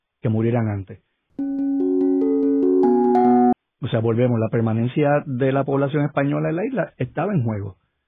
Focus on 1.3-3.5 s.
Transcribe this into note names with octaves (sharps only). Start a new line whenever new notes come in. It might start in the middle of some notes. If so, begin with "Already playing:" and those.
C#4
C#4
F#4
C#4
A4
C#4
F#4
B3 G#5
F#4
F#5
B3